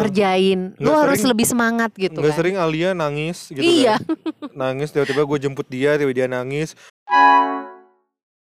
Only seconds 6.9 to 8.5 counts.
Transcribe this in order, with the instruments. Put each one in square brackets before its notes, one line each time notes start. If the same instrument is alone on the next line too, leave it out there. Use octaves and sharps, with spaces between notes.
[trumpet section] A3 C#4 F#4 G#5 B5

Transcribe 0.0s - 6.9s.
kerjain. Lu Nggak harus sering- lebih semangat gitu Nggak kan. sering Alia nangis gitu Iya. kan. Nangis tiba-tiba gue jemput dia, tiba dia nangis.